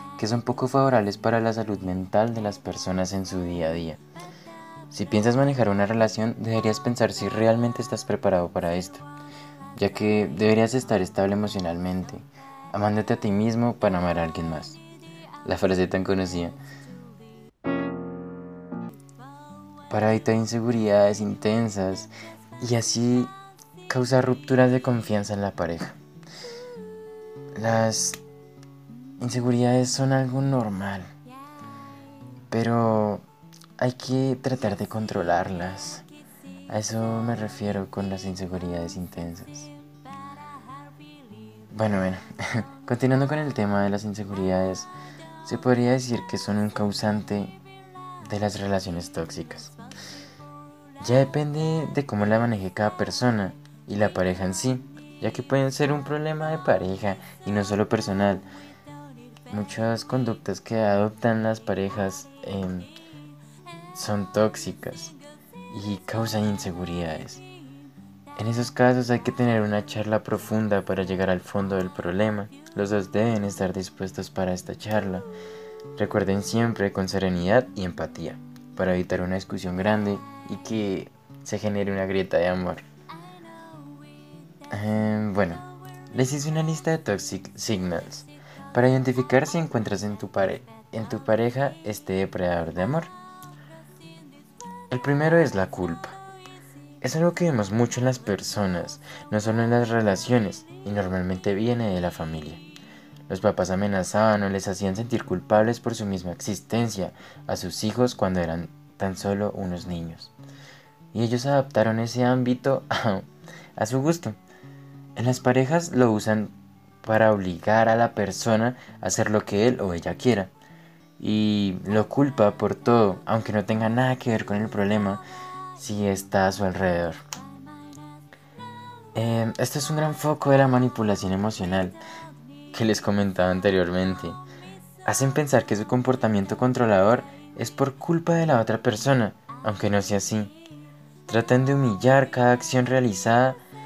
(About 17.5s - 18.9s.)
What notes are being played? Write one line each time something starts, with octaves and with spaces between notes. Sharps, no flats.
F2 C3 F3 A#3 C#4 F4
A#2 F3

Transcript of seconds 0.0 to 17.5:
que son poco favorables para la salud mental de las personas en su día a día. Si piensas manejar una relación, deberías pensar si realmente estás preparado para esto, ya que deberías estar estable emocionalmente, amándote a ti mismo para amar a alguien más. La frase tan conocida.